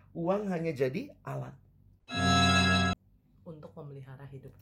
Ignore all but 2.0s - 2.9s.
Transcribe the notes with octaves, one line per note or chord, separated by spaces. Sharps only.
F#2 C3 F5 E6 G#6